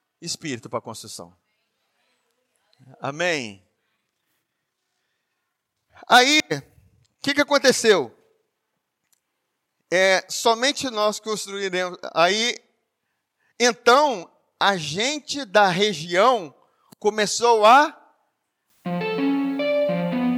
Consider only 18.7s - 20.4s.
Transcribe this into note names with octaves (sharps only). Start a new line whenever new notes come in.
F3
A4
C#4
D5
F3
B3